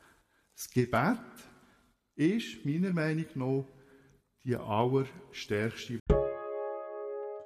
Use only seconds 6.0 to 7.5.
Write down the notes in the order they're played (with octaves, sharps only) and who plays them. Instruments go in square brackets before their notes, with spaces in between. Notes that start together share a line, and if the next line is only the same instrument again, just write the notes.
[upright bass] F4 [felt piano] G#4 C#5 D#5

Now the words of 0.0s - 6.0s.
Das Gebet ist meiner Meinung nach die allerstärkste